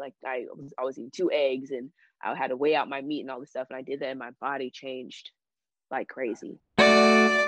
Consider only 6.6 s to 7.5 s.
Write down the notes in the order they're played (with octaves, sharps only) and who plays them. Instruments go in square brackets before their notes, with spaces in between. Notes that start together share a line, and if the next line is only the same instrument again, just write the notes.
[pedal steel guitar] A3 F#4 [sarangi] D5